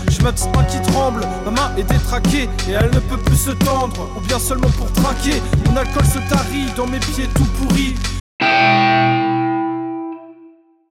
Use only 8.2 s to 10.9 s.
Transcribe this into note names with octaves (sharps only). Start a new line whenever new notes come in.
E4 E5 G5